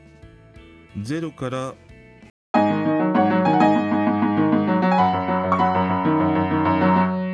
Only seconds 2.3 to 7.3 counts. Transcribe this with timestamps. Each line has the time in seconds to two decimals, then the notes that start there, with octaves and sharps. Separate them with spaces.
2.54 G#2 D#5 G#5
2.70 D#3
2.85 D#3
2.99 F#3
3.15 G#2 C#5 F#5
3.30 F#3
3.45 D#3 G#5
3.53 F#5
3.60 G#2 D#5 G#5
3.76 G#2
3.91 G#2
4.07 G#2
4.22 G#2
4.37 D#3
4.52 G#2
4.67 F#3
4.82 F#3
4.91 G#5
4.98 F#2 F#5 B5
5.13 F#2
5.28 F#3
5.43 F#2
5.52 C#6
5.59 F#3 F#5 B5
5.75 F#2
5.89 F#2
6.05 D#3
6.20 F#2
6.35 F#2
6.51 D#3
6.65 F#2
6.81 F#3
6.96 F#3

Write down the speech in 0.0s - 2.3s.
0から